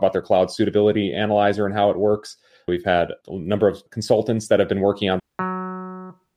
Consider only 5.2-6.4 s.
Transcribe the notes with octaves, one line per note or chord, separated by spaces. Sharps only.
F#3